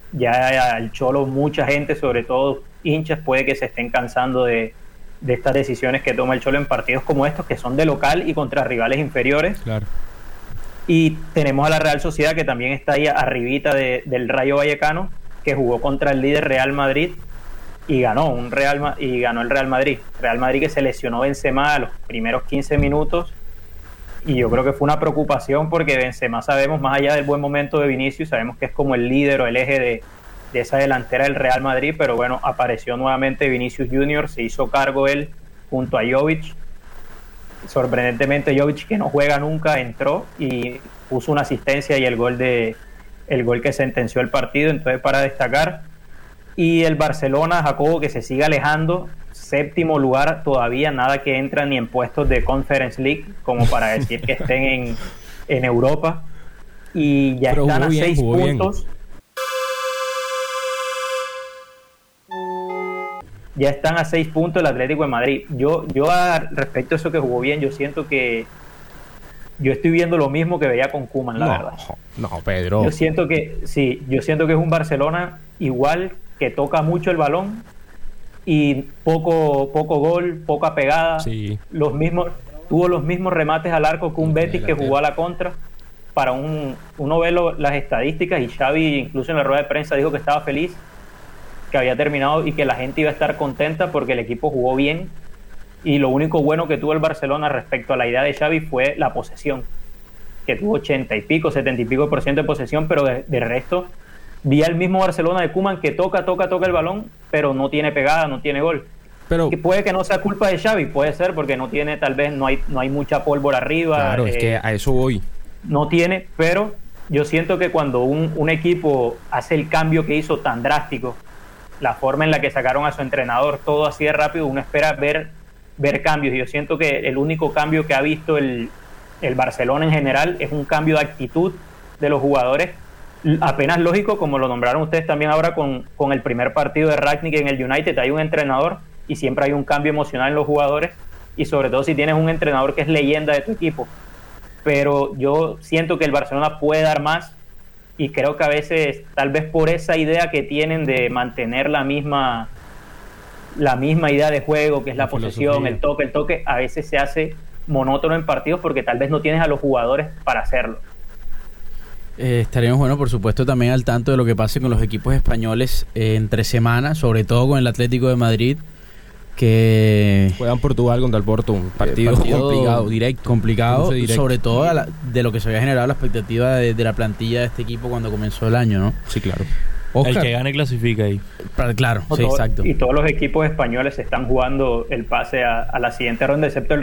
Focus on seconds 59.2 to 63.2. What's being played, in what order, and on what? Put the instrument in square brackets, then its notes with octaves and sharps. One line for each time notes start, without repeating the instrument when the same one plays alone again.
[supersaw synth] C5 D6 E6 F#6 G#6
[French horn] F#3 [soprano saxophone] A5
[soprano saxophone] G#4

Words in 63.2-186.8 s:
ya están a seis puntos el Atlético de Madrid. Yo, yo respecto a eso que jugó bien, yo siento que yo estoy viendo lo mismo que veía con Kuman, la verdad. No, Pedro. Yo siento que, sí, yo siento que es un Barcelona igual que toca mucho el balón y poco, poco gol, poca pegada. Sí. Los mismos, tuvo los mismos remates al arco que un Betis que jugó a la contra. Para un, uno ve las estadísticas y Xavi incluso en la rueda de prensa dijo que estaba feliz que había terminado y que la gente iba a estar contenta porque el equipo jugó bien y lo único bueno que tuvo el Barcelona respecto a la idea de Xavi fue la posesión, que tuvo 80 y pico, 70 y pico por ciento de posesión, pero de, resto vi al mismo Barcelona de Kuman que toca, toca, toca el balón, pero no tiene pegada, no tiene gol. Pero que puede que no sea culpa de Xavi, puede ser porque no tiene, tal vez no hay, no hay mucha pólvora arriba. Claro, es que eh, a eso voy. No tiene, pero yo siento que cuando un, un equipo hace el cambio que hizo tan drástico la forma en la que sacaron a su entrenador, todo así de rápido, uno espera ver, ver cambios. Y yo siento que el único cambio que ha visto el, el Barcelona en general es un cambio de actitud de los jugadores, apenas lógico, como lo nombraron ustedes también ahora con, con el primer partido de Ragnick en el United, hay un entrenador y siempre hay un cambio emocional en los jugadores y sobre todo si tienes un entrenador que es leyenda de tu equipo. Pero yo siento que el Barcelona puede dar más y creo que a veces tal vez por esa idea que tienen de mantener la misma la misma idea de juego que es la, posesión, el toque, el toque, a veces se hace monótono en partidos porque tal vez no tienes a los jugadores para hacerlo. Eh, estaremos, bueno, por supuesto, también al tanto de lo que pase con los equipos españoles eh, entre semanas, sobre todo con el Atlético de Madrid, que juegan Portugal contra el Porto, un partido, complicado, directo, complicado, sobre todo de lo que se había generado la expectativa de, la plantilla de este equipo cuando comenzó el año, ¿no? Sí, claro. el que gane clasifica ahí. claro, sí, exacto. Y todos los equipos españoles están jugando el pase a, la siguiente ronda, excepto el